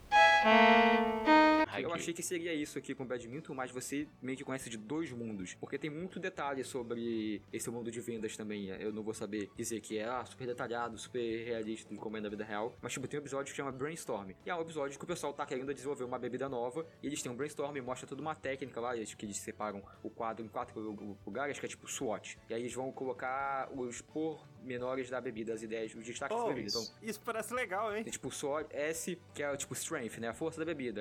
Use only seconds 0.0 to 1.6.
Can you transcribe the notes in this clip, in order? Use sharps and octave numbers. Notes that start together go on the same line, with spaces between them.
E5 G#5
A3 A#3
D#4